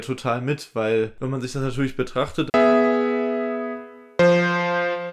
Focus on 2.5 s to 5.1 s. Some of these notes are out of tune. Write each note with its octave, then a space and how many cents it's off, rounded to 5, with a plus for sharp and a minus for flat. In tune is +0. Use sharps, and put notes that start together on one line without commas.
B3 +0 G#4 +0 E5 +0
F3 +0 C5 +0